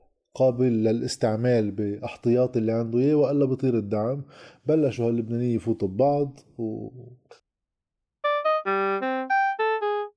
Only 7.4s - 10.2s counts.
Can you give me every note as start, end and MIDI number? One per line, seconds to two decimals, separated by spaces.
8.24 8.40 74
8.45 8.58 75
8.66 8.97 55
9.02 9.23 60
9.30 9.51 79
9.59 9.76 69
9.82 10.03 68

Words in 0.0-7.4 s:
قابل للاستعمال باحتياط اللي عنده إياه والا بطير الدعم بلشوا هاللبنانية يفوتوا ببعض و...